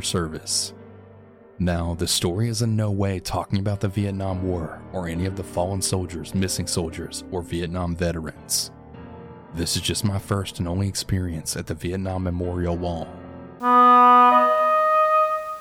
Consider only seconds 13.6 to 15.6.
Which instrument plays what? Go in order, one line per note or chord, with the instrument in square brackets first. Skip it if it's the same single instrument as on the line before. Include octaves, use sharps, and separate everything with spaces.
[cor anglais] B3
D#5